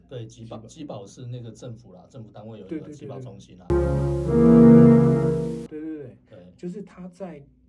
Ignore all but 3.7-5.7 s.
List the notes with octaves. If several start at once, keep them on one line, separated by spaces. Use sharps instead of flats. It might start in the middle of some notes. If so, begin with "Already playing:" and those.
Already playing: C#2 C#3 F3
C#2 C#3 E3 A#3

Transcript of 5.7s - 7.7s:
对对对，对就是他在